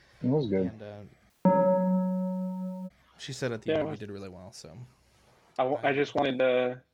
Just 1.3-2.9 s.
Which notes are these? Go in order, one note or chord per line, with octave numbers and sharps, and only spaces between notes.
F#3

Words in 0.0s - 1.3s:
it was good. and uh,